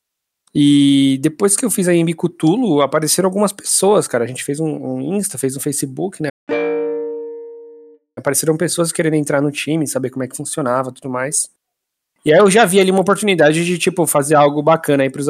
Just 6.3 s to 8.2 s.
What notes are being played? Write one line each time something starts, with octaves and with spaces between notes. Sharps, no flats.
D4 A#4 D5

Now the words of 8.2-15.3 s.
Apareceram pessoas querendo entrar no time, saber como é que funcionava tudo mais. E aí eu já vi ali uma oportunidade de, tipo, fazer algo bacana aí pros